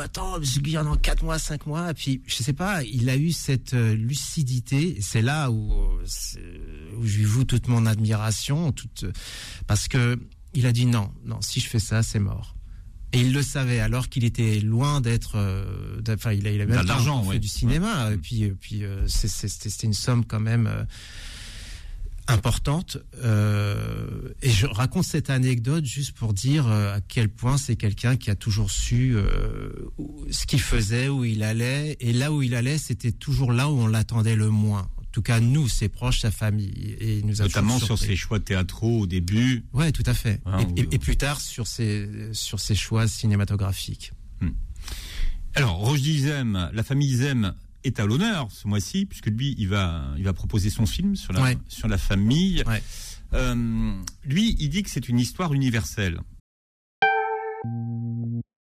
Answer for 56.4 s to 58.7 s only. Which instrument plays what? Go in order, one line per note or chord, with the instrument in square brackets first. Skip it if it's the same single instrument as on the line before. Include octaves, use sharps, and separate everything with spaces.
[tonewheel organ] A4 [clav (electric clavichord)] G5
[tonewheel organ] A#2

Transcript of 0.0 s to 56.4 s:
attends, qu'il y en a quatre mois, cinq mois. Et puis je sais pas, il a eu cette lucidité. C'est là où, où je lui voue toute mon admiration, toute parce que il a dit non, non, si je fais ça, c'est mort. Et il le savait alors qu'il était loin d'être, euh, enfin il il a même l'argent, ouais. du cinéma. Et puis, et puis euh, c'était une somme quand même. euh, importante. euh, et je raconte cette anecdote juste pour dire à quel point c'est quelqu'un qui a toujours su euh, ce qu'il faisait, où il allait. Et là où il allait, c'était toujours là où on l'attendait le moins. En tout cas, nous, ses proches, sa famille. Et nous a Notamment sur ses choix théâtraux au début. Ouais, tout à fait. Ah, et, on- et- et plus tard sur ses sur ses choix cinématographiques. Alors, Roger Zem, la famille Zem est à l'honneur ce mois-ci, puisque lui, il va, il va proposer son film sur la, Ouais. sur la famille. Ouais. Euh, lui, il dit que c'est une histoire universelle,